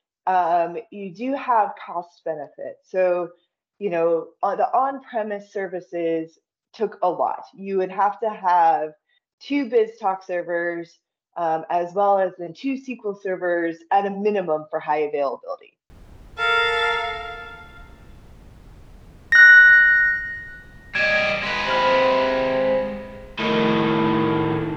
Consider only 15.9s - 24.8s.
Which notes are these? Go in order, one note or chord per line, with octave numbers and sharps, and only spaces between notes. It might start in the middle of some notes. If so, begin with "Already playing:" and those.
A4 A#4 F5 A5
F#6 A#6
G3 D#5 G#6 D7 E7
G#3 B4
C3 B5 F6
A2 D#3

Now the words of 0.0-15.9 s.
um you do have cost benefits. So you know uh, the on-premise services took a lot. You would have to have two BizTalk servers um, as well as then two SQL servers at a minimum for high availability.